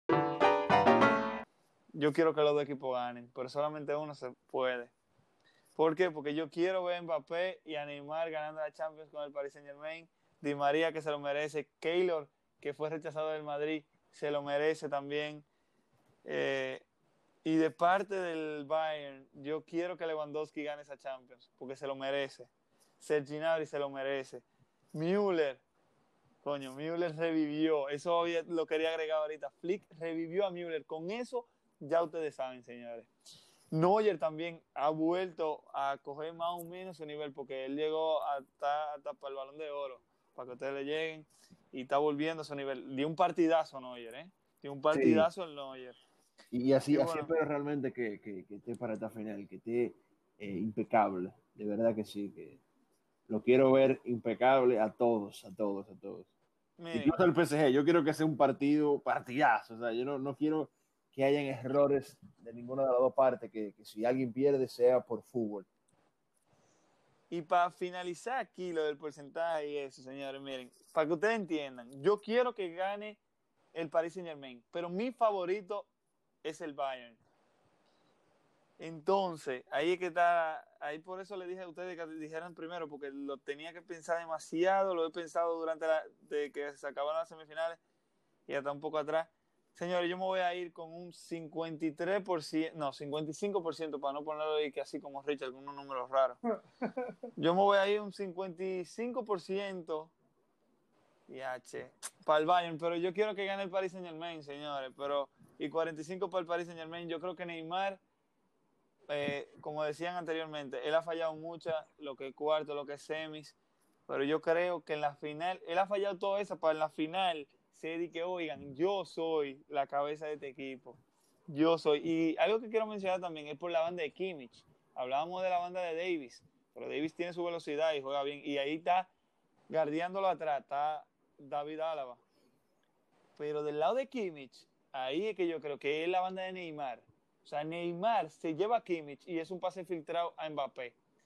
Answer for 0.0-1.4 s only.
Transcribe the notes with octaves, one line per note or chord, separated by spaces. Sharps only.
D3 E3
D4 G#4 B4 G5 A#5
G2 B4 D5 F5 F#5 A#5
A#2 D#4 F4 G4 C#5 A#5
A#1 A3 C#4 F6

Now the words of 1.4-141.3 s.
yo quiero que los dos equipos ganen, pero solamente uno se puede. ¿Por qué? Porque yo quiero ver a Mbappé y a Neymar ganando la Champions con el Paris Saint Germain, Di María que se lo merece, Keylor que fue rechazado del Madrid, se lo merece también. Eh, y de parte del Bayern, yo quiero que Lewandowski gane esa Champions, porque se lo merece. Sergi se lo merece. Müller, coño, Müller revivió. Eso lo quería agregar ahorita. Flick revivió a Müller. Con eso ya ustedes saben, señores. Neuer también ha vuelto a coger más o menos su nivel, porque él llegó hasta, hasta para el balón de oro, para que ustedes le lleguen, y está volviendo a su nivel. Dio un partidazo Neuer, ¿eh? Dio un partidazo el Neuer. Y así, Y así bueno. espero realmente que, que, que esté para esta final, que esté eh, impecable. De verdad que sí, que lo quiero ver impecable a todos, a todos, a todos. Miren, Incluso el PSG, yo quiero que sea un partido partidazo. O sea, yo no, no quiero que hayan errores de ninguna de las dos partes, que, que si alguien pierde sea por fútbol. Y para finalizar aquí lo del porcentaje y eso, señores, miren, para que ustedes entiendan, yo quiero que gane el Paris Saint Germain, pero mi favorito es el Bayern. Entonces, ahí es que está, ahí por eso le dije a ustedes que dijeran primero, porque lo tenía que pensar demasiado, lo he pensado durante la, de que se acabaron las semifinales y hasta un poco atrás. Señores, yo me voy a ir con un 53%, no, 55% para no ponerlo ahí que así como Richard, con unos números raros. Yo me voy a ir un 55% y H para el Bayern, pero yo quiero que gane el Paris Saint Germain, señores, pero y 45 para el Paris Saint Germain. Yo creo que Neymar, eh, como decían anteriormente, él ha fallado muchas, lo que es cuarto, lo que es semis, pero yo creo que en la final, él ha fallado todo eso para en la final se que, oigan, yo soy la cabeza de este equipo. Yo soy. Y algo que quiero mencionar también es por la banda de Kimmich. Hablábamos de la banda de Davis, pero Davis tiene su velocidad y juega bien. Y ahí está, guardiándolo atrás, está David Álava. Pero del lado de Kimmich, ahí es que yo creo que es la banda de Neymar. O sea, Neymar se lleva a Kimmich y es un pase filtrado a Mbappé.